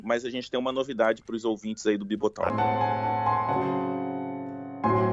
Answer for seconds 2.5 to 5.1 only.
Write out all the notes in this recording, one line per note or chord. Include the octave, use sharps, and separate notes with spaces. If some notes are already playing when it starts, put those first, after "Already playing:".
Already playing: A2 G#3 C4 G#5 C6
F#5 A5
G#5
F#5 A5
G#5 C6
C#3 F#3 C4 F#5 A5
A2 F#3 C4 G#5 C6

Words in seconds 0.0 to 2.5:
mas a gente tem uma novidade para os ouvintes aí do Bibotalk.